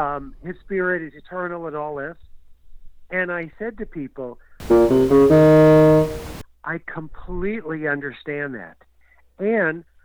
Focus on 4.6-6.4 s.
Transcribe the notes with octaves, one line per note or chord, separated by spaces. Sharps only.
A#2
C3
C#3
D#3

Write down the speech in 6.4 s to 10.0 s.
I completely understand that. And